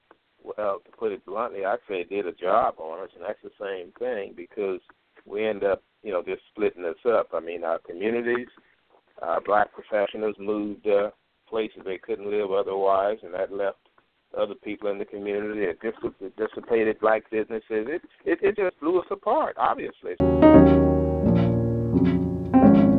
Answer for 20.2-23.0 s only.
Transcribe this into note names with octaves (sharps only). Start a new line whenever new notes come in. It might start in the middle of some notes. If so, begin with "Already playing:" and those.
Already playing: D#2 C#3 F#3 C#4
D#4
D#2 D#3 F#3 C#4
A#1 A#2 F3
F2 C#3 F#3
C4
G#1 G#2 F3 C#4